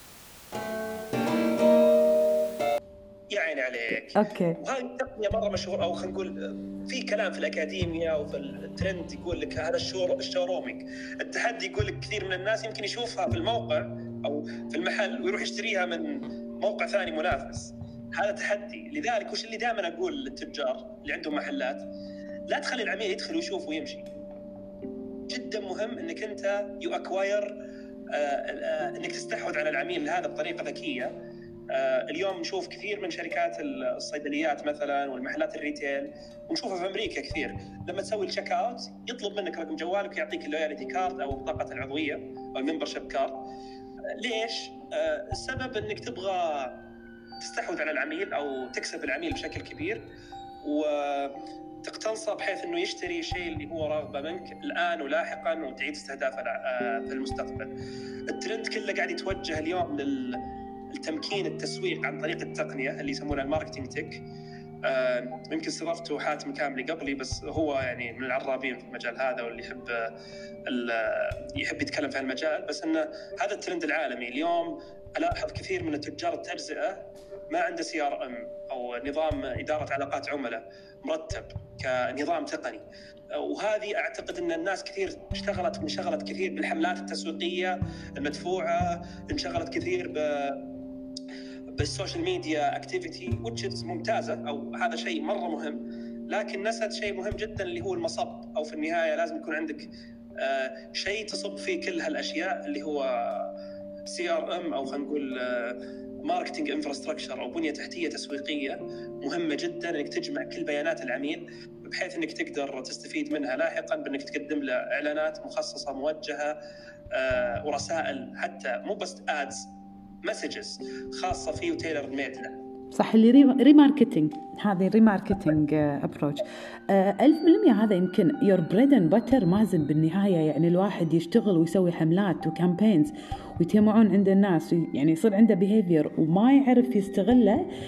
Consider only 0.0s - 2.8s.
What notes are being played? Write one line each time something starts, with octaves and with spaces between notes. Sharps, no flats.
F#2 A3
A#3 C#4 D4 F4 G4 A4
G3 A#3 D#4 E4
G3 A#3 D#5
A4 D5 F5 F#5